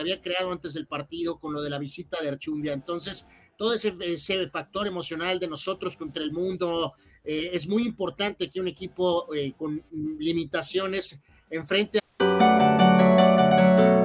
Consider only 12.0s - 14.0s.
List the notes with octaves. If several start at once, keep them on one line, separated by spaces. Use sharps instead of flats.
F#2 G4 B4
A3 D5 F#5
D3 F#5 A5
F#3 D5 F#5
F#2 C#5 E5
A3 D5 F#5
D3 D5 F#5
F#5
F#3 C#5 E5
B2 F#4 A4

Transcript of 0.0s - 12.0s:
había creado antes del partido con lo de la visita de Archundia. Entonces, todo ese, ese factor emocional de nosotros contra el mundo, eh, es muy importante que un equipo eh, con limitaciones enfrente